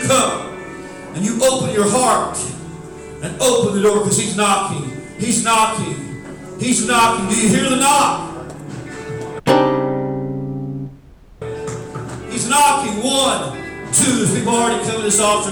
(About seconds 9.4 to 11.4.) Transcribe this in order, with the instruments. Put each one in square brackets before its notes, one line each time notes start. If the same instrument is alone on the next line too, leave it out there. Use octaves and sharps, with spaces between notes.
[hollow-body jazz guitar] C#3 G3 C4 D4 D#4 G4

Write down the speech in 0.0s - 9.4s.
come. And you open your heart. And open the door because He's knocking. He's knocking. He's knocking. Do you hear the knock?